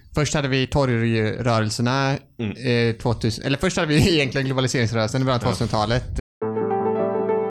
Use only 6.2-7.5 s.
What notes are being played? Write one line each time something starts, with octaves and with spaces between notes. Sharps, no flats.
A2 A4
A4
G3
G4
A2
A4
E5
G3 D5
A4
G3
A4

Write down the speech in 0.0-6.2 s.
Först hade vi torgrörelserna Mm. eh, 2000... Eller först hade vi egentligen globaliseringsrörelsen i början av 2000-talet.